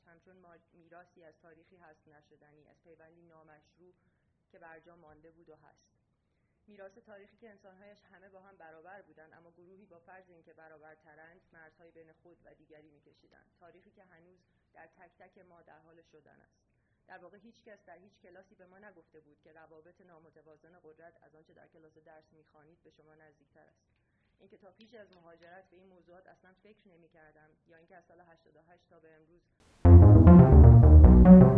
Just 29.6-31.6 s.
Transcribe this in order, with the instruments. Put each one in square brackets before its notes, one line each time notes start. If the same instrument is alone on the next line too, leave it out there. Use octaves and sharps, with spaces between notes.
[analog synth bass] F2
G#2
E2
F3
C3
D2
A#2
D#2
B1
F#3
C3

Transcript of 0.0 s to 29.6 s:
همچون میراثی از تاریخی هست نشدنی از پیوندی نامشروع که برجا مانده بود و هست. میراث تاریخی که انسانهایش همه با هم برابر بودند اما گروهی با فرض اینکه برابرترند مرزهای بین خود و دیگری میکشیدند. تاریخی که هنوز در تک تک ما در حال شدن است. در واقع هیچ کس در هیچ کلاسی به ما نگفته بود که روابط نامتوازن قدرت از آنچه در کلاس درس می‌خوانید به شما نزدیکتر است. اینکه تا پیش از مهاجرت به این موضوعات اصلا فکر نمی کردم یا اینکه از سال 88 تا به امروز